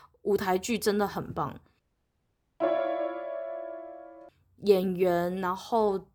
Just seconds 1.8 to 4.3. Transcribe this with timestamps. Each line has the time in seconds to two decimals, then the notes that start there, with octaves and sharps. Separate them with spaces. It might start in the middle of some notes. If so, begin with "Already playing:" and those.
2.60 E4 F4 C#5 D5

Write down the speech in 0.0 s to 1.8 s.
舞台剧真的很棒，